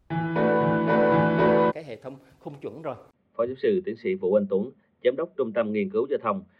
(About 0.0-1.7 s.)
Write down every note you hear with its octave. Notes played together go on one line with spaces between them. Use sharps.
E3
A3 D4 F#4 B4
E3
A3 D4 F#4 B4
E3
A3 D4 F#4 B4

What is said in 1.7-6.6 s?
cái hệ thống khung chuẩn rồi. Phó giáo sư tiến sĩ Vũ Anh Tuấn, giám đốc Trung tâm Nghiên cứu Giao thông,